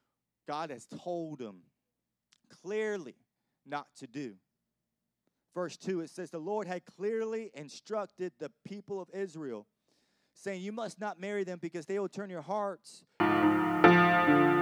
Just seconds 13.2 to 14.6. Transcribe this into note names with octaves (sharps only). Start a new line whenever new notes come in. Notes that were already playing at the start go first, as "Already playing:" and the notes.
Already playing: G#2 F3
G#2
F3
D3